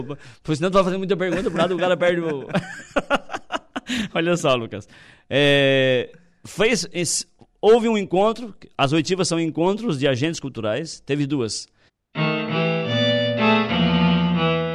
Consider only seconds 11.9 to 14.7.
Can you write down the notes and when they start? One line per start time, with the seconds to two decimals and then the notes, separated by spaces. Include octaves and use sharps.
12.15 D#3 A3
12.49 E3 G4
12.86 A#2 B3 D5
13.37 A3 G#4
13.66 E2 F3 A#3
14.36 E3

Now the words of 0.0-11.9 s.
Porque senão tu vai fazer muita pergunta, por nada o cara perde o. Olha só, Lucas. É, fez, esse, houve um encontro, as oitivas são encontros de agentes culturais, teve duas.